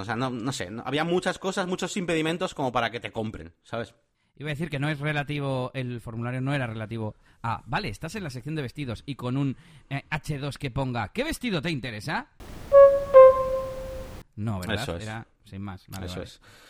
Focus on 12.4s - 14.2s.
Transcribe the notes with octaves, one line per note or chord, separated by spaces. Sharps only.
C#5
C5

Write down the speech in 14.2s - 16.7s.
No, ¿verdad? Eso es. Era sin más. Eso es.